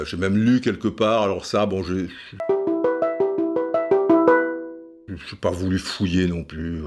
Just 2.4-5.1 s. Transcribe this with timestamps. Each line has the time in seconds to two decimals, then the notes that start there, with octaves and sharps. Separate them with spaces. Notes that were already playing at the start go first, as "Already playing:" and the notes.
Already playing: E5
2.49 G4
2.67 E4
2.84 B4
3.02 E5
3.20 G4
3.38 E4
3.56 B4
3.74 E5
3.91 G4
4.10 E4
4.28 B4